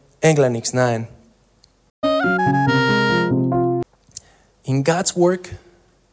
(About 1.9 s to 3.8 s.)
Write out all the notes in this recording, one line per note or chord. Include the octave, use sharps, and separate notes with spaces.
C#4 D#5
F#5
F#3 F5
G#5
C#3
G#5
C3 A#4
G#3
F3
C3
F4